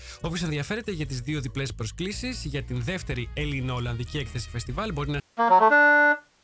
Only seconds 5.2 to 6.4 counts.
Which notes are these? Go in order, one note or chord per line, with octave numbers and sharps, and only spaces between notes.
A#3
F#3
A3
D4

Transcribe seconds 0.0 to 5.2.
Όποιος ενδιαφέρεται για τις δύο διπλές προσκλήσεις για την δεύτερη Ελληνο-Ολλανδική έκθεση φεστιβάλ μπορεί να